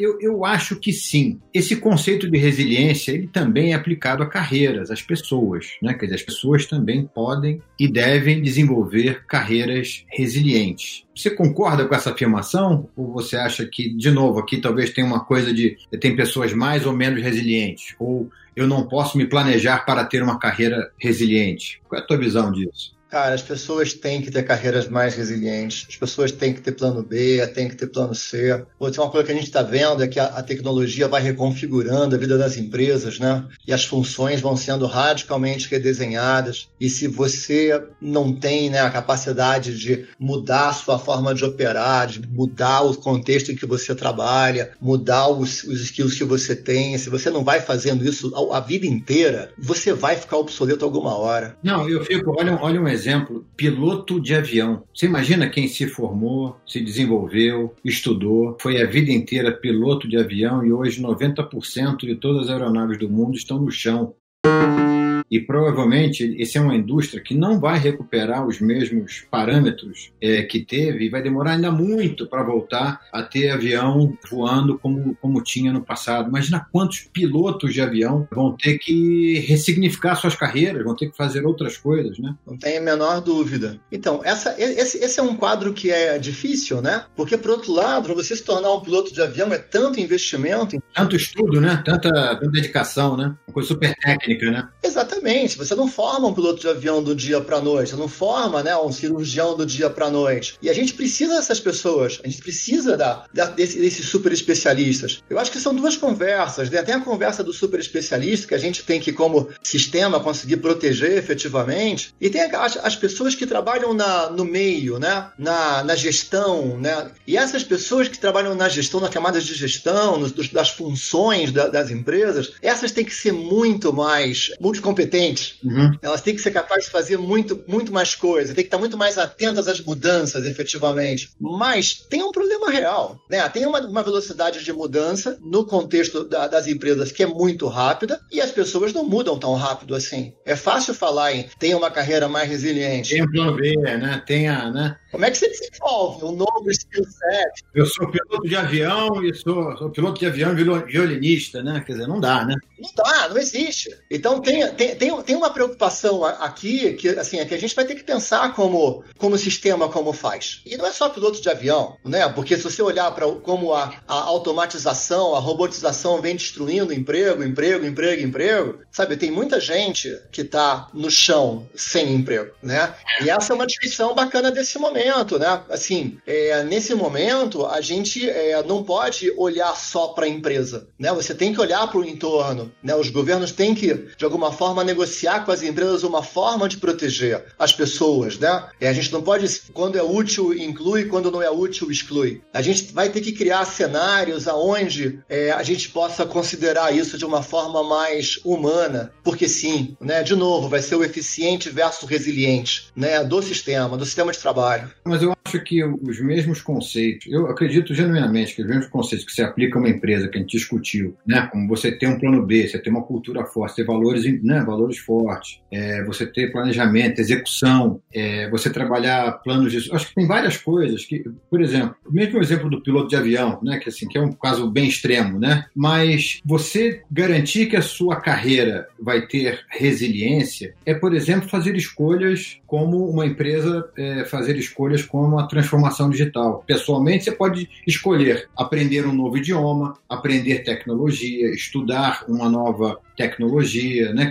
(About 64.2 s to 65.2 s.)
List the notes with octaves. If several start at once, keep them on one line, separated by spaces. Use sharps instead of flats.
D#3
D3
D3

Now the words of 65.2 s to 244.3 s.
E provavelmente essa é uma indústria que não vai recuperar os mesmos parâmetros é, que teve e vai demorar ainda muito para voltar a ter avião voando como, como tinha no passado. Imagina quantos pilotos de avião vão ter que ressignificar suas carreiras, vão ter que fazer outras coisas, né? Não tem a menor dúvida. Então, essa, esse, esse, é um quadro que é difícil, né? Porque, por outro lado, para você se tornar um piloto de avião é tanto investimento. Tanto estudo, né? Tanta, tanta dedicação, né? Uma coisa super técnica, né? Exatamente. Você não forma um piloto de avião do dia para noite. Você não forma né, um cirurgião do dia para noite. E a gente precisa dessas pessoas. A gente precisa da, da desse, desses super especialistas. Eu acho que são duas conversas. Né? Tem a conversa do super especialista, que a gente tem que, como sistema, conseguir proteger efetivamente. E tem as, as pessoas que trabalham trabalham na, no meio, né? Na, na gestão, né? E essas pessoas que trabalham na gestão, nas camadas de gestão, nos, das funções da, das empresas, essas têm que ser muito mais multicompetentes. Uhum. Elas têm que ser capazes de fazer muito, muito mais coisas, têm que estar muito mais atentas às mudanças, efetivamente. Mas tem um problema real, né? Tem uma, uma velocidade de mudança no contexto da, das empresas que é muito rápida e as pessoas não mudam tão rápido assim. É fácil falar em ter uma carreira mais resiliente. Tem um plano B, né? Tem a, né? Como é que você desenvolve um novo skill set? Eu sou piloto de avião e sou, sou piloto de avião e violinista, né? Quer dizer, não dá, né? Não dá, não existe. Então tem, tem, tem, tem uma preocupação aqui que, assim, é que a gente vai ter que pensar como, como o sistema como faz. E não é só piloto de avião, né? Porque se você olhar para como a, a automatização, a robotização vem destruindo emprego, emprego, emprego, emprego, sabe? Tem muita gente que está no chão sem emprego, né? E essa é uma descrição bacana desse momento, né? Assim, é, nesse momento, a gente é, não pode olhar só para a empresa, né? Você tem que olhar para o entorno, né? Os governos têm que, de alguma forma, negociar com as empresas uma forma de proteger as pessoas, né? E a gente não pode, quando é útil, inclui, quando não é útil, exclui. A gente vai ter que criar cenários aonde é, a gente possa considerar isso de uma forma mais humana, porque sim, né? De novo, vai ser o eficiente versus resiliente, né? Do sistema, do sistema de trabalho. Mas eu acho que os mesmos conceitos, eu acredito genuinamente que os mesmos conceitos que se aplicam a uma empresa que a gente discutiu, né? Como você ter um plano B, você ter uma cultura forte, ter valores, né? Valores fortes, é, você ter planejamento, execução, é, você trabalhar planos de. Acho que tem várias coisas que, por exemplo, mesmo o exemplo do piloto de avião, né? Que assim, que é um caso bem extremo, né? Mas você garantir que a sua carreira vai ter resiliência é, por exemplo, fazer escolhas como uma empresa é, fazer escolhas como a transformação digital. Pessoalmente, você pode escolher aprender um novo idioma, aprender tecnologia, estudar uma nova tecnologia, né?